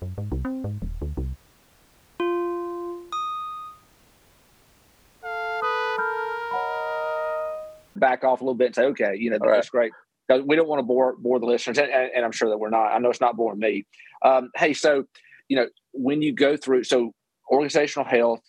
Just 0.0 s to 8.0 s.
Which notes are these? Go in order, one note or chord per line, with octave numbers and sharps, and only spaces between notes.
F#2
G#2
C2
C4
G#2
D#1
D2
C2
F4
D#6
A4 F5
B4 D#6
A#4 B5 F6 G6
C#5 D#5 F#5 B5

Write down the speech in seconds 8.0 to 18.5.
back off a little bit and say, okay, you know, that's right. great. We don't want to bore bore the listeners, and, and, I'm sure that we're not. I know it's not boring me. Um, hey, so you know, when you go through, so organizational health,